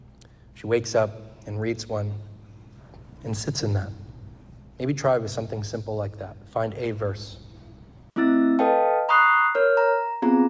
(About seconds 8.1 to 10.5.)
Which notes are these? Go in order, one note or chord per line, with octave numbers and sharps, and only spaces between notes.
A3 C4 E4 E6 A6
A4 B4 D#5 F5 G5 A5
A#5 B5 C#6 D#6 F#6 C7
A#4 C#5 F6
A#5
B3 C4 F4 G#4 A#5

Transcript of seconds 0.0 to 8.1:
she wakes up and reads one and sits in that. Maybe try with something simple like that. Find a verse